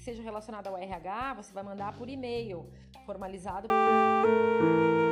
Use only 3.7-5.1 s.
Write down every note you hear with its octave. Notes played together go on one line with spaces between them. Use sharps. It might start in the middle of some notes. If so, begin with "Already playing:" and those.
Already playing: A3 G4
A3
A3 A#4
E3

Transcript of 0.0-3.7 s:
seja relacionada ao RH, você vai mandar por e-mail, formalizado